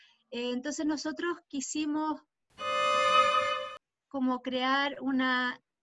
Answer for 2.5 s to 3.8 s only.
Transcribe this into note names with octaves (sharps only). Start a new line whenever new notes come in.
C5 D5 D#6 F#6 A6